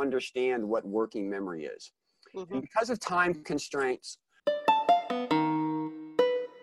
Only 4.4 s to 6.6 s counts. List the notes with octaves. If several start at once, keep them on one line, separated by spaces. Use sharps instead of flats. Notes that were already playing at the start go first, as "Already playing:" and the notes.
D5
A5
F5
B3
D#3
B4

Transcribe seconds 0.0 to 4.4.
understand what working memory is. Mm-hmm. And because of time constraints,